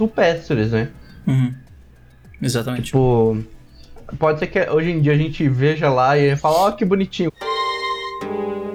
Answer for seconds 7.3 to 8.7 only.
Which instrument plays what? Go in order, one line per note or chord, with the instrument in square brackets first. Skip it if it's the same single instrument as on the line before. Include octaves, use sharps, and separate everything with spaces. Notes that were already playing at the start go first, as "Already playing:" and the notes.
[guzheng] G4 A#4 D5 [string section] C6 A#6
[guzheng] G2 G3 [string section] G#3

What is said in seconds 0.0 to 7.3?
rupestres, né? Uhum. Exatamente. Tipo, pode ser que hoje em dia a gente veja lá e fala, ó que bonitinho,